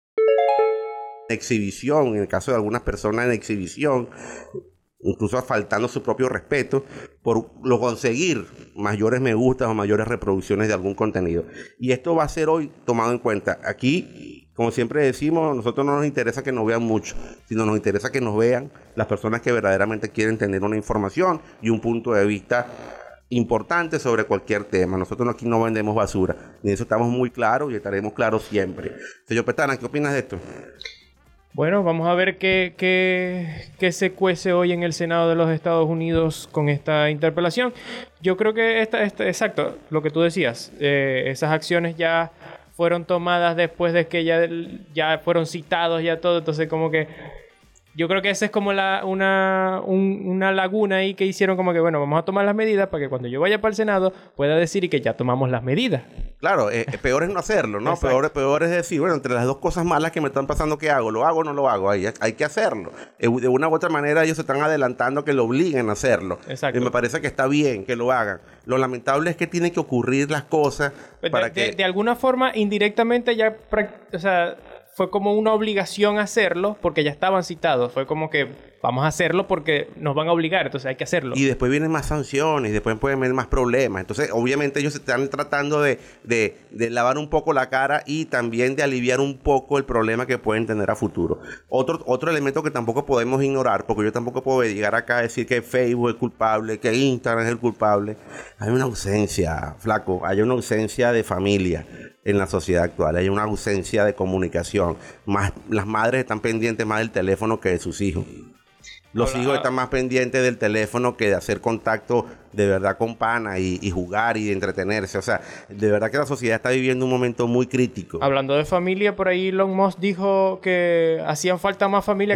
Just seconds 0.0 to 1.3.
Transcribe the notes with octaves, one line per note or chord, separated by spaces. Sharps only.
A4
C#5
F5
G#5
A4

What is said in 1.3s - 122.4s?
exhibición, en el caso de algunas personas en exhibición, incluso faltando su propio respeto por lo conseguir mayores me gustas o mayores reproducciones de algún contenido. Y esto va a ser hoy tomado en cuenta. Aquí, como siempre decimos, nosotros no nos interesa que nos vean mucho, sino nos interesa que nos vean las personas que verdaderamente quieren tener una información y un punto de vista importante sobre cualquier tema. Nosotros aquí no vendemos basura. En eso estamos muy claros y estaremos claros siempre. Señor Petana, ¿qué opinas de esto? Bueno, vamos a ver qué, qué- qué se cuece hoy en el Senado de los Estados Unidos con esta interpelación. Yo creo que esta, esta- exacto, lo que tú decías, eh, esas acciones ya fueron tomadas después de que ya, ya fueron citados, ya todo, entonces como que yo creo que esa es como la, una, un- una laguna ahí que hicieron como que, bueno, vamos a tomar las medidas para que cuando yo vaya para el Senado pueda decir que ya tomamos las medidas. Claro, eh, eh, peor es no hacerlo, ¿no? Peor, peor es decir, bueno, entre las dos cosas malas que me están pasando, ¿qué hago? ¿Lo hago o no lo hago? Hay, hay que hacerlo. Eh, De una u otra manera ellos se están adelantando que lo obliguen a hacerlo. Exacto. Y me parece que está bien que lo hagan. Lo lamentable es que tienen que ocurrir las cosas Pues para de, que... de alguna forma, indirectamente ya, o sea, fue como una obligación hacerlo porque ya estaban citados. Fue como que vamos a hacerlo porque nos van a obligar, entonces hay que hacerlo. Y después vienen más sanciones, después pueden venir más problemas. Entonces, obviamente ellos están tratando de, de, de, lavar un poco la cara y también de aliviar un poco el problema que pueden tener a futuro. Otro, otro elemento que tampoco podemos ignorar, porque yo tampoco puedo llegar acá a decir que Facebook es culpable, que Instagram es el culpable. Hay una ausencia, flaco, hay una ausencia de familia en la sociedad actual. Hay una ausencia de comunicación. Más, las madres están pendientes más del teléfono que de sus hijos. Los hijos están más pendientes del teléfono que de hacer contacto de verdad con pana y, jugar y entretenerse. O sea, de verdad que la sociedad está viviendo un momento muy crítico. Hablando de familia, por ahí Elon Musk dijo que hacían falta más familia,